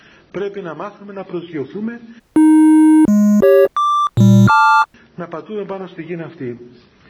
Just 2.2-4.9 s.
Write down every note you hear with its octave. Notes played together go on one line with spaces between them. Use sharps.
D#4
G#3
G4 C#5
D6
A#2 G3
A5 D6 F6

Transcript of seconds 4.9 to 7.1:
να πατούμε πάνω στη γη αυτή.